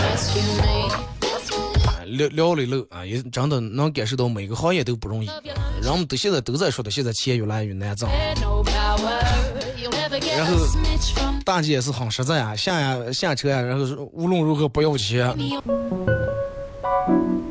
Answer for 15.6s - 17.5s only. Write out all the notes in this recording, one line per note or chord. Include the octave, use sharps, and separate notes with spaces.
A#3 C#5
F#3
D#2 A2 C5 F#6
C#5
C#5 F#5 B5 D6
F#3 B3 D4 E4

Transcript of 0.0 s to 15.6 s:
聊聊了聊啊，也真的能感受到每个行业都不容易，人们都现在都在说的，现在钱越来越难挣。然后大姐也是很实在啊，下呀下车呀，然后说无论如何不要钱，